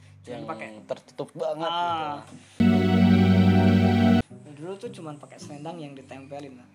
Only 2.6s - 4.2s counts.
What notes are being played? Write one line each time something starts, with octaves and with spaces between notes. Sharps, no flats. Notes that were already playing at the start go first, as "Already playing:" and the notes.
Already playing: G2 F#3 A#3 E5 F#5
G5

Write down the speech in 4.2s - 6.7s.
dulu tuh cuman pakai selendang yang ditempelin lah.